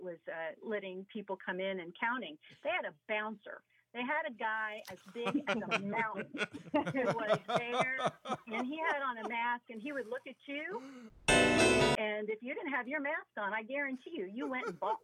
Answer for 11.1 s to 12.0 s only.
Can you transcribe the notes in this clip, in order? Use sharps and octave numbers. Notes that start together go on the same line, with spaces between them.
B1 G2 C5 F#5 A5
C2 A2 B3 F#4 C5
D2 C#3 B3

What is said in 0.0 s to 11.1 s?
was uh, letting people come in and counting? They had a bouncer. They had a guy as big as a mountain who was there, and he had on a mask, and he would look at you.